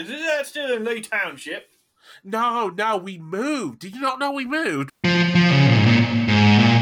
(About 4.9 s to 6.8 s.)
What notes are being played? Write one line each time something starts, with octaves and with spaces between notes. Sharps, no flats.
F3
F3
C#3
A#2
G#2
A#2
G#2
A#2